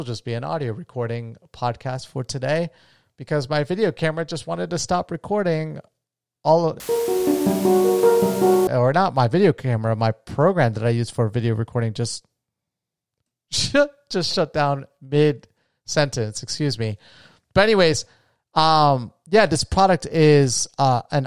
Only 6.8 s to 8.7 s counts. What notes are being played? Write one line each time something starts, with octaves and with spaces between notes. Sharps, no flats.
A#4
F#4
D4
G3
F#4
A#4
A#4
G3
F#4